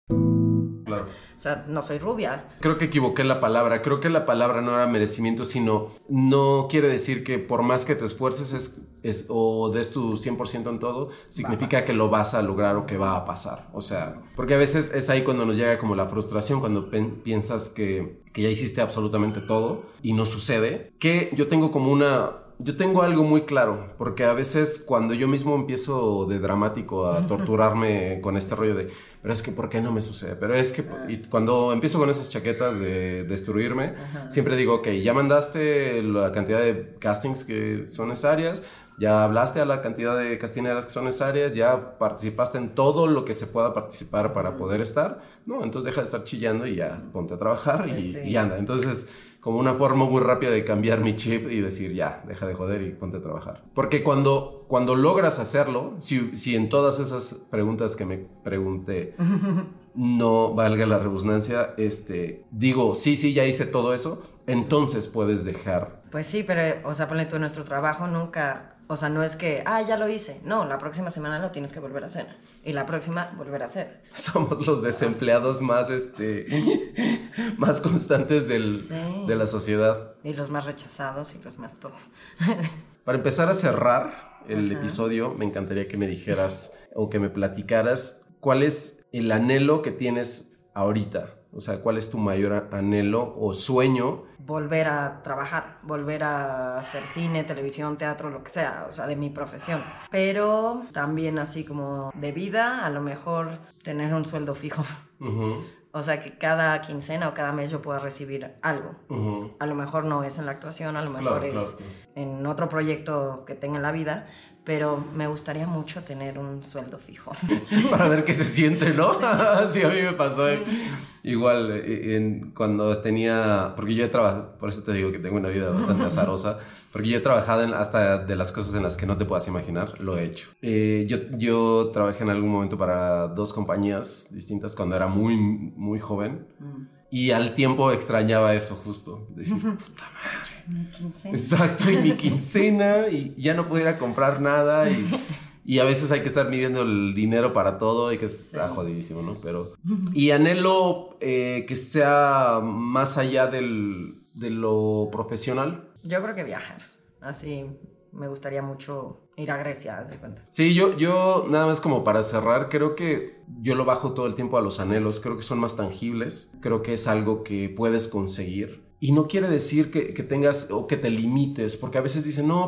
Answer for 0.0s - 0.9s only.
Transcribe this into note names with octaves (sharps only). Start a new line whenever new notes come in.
A2 E3 B3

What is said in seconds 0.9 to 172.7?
Claro. O sea, no soy rubia. Creo que equivoqué la palabra. Creo que la palabra no era merecimiento, sino no quiere decir que por más que te esfuerces es, es o des tu 100% en todo, significa que lo vas a lograr o que va a pasar. O sea, porque a veces es ahí cuando nos llega como la frustración, cuando piensas que, que ya hiciste absolutamente todo y no sucede. Que yo tengo como una yo tengo algo muy claro, porque a veces cuando yo mismo empiezo de dramático a torturarme con este rollo de, pero es que, ¿por qué no me sucede? Pero es que, y cuando empiezo con esas chaquetas de destruirme, siempre digo, ok, ya mandaste la cantidad de castings que son necesarias, ya hablaste a la cantidad de castineras que son necesarias, ya participaste en todo lo que se pueda participar para poder estar, no, entonces deja de estar chillando y ya ponte a trabajar y, y anda. Entonces, como una forma muy rápida de cambiar mi chip y decir, ya, deja de joder y ponte a trabajar. Porque cuando, cuando logras hacerlo, si, si en todas esas preguntas que me pregunté no valga la redundancia, este, digo, sí, sí, ya hice todo eso, entonces puedes dejar. Pues sí, pero, o sea, ponle tú, nuestro trabajo nunca o sea, no es que, ah, ya lo hice. No, la próxima semana lo tienes que volver a hacer. Y la próxima, volver a hacer. Somos los desempleados más, este, más constantes del, de la sociedad. Y los más rechazados y los más todo. Para empezar a cerrar el episodio, me encantaría que me dijeras o que me platicaras cuál es el anhelo que tienes ahorita. O sea, ¿cuál es tu mayor anhelo o sueño volver a trabajar, volver a hacer cine, televisión, teatro, lo que sea, o sea, de mi profesión. Pero también así como de vida, a lo mejor tener un sueldo fijo. O sea, que cada quincena o cada mes yo pueda recibir algo. A lo mejor no es en la actuación, a lo mejor es en otro proyecto que tenga en la vida, pero me gustaría mucho tener un sueldo fijo. Para ver qué se siente, ¿no? Sí, a mí me pasó igual eh, en, cuando tenía, porque yo he trabajado, por eso te digo que tengo una vida bastante azarosa, porque yo he trabajado en, hasta de las cosas en las que no te puedas imaginar, lo he hecho. Eh, yo, yo trabajé en algún momento para dos compañías distintas cuando era muy, muy joven. Mm. Y al tiempo extrañaba eso justo. Decir, puta madre. Mi quincena. Exacto, y mi quincena. y ya no pudiera comprar nada. Y, y, a veces hay que estar midiendo el dinero para todo. Y que es jodidísimo, ¿no? Pero. Y anhelo eh, que sea más allá del, de lo profesional. Yo creo que viajar. Así me gustaría mucho ir a Grecia, haz de cuenta. Sí, yo, yo nada más como para cerrar, creo que yo lo bajo todo el tiempo a los anhelos, creo que son más tangibles, creo que es algo que puedes conseguir y no quiere decir que, tengas o que te limites, porque a veces dicen, no,